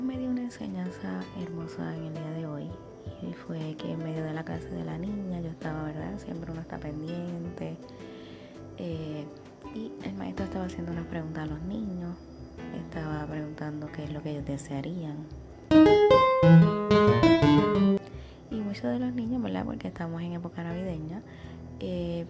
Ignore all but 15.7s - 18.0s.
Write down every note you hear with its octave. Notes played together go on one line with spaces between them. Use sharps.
D#4
G#4
C5
E3
G#3
G#3
A#2
E4
D3
G#3
G3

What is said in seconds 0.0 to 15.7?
me dio una enseñanza hermosa en el día de hoy y fue que en medio de la clase de la niña yo estaba, ¿verdad? Siempre uno está pendiente. Eh, y el maestro estaba haciendo una pregunta a los niños, estaba preguntando qué es lo que ellos desearían.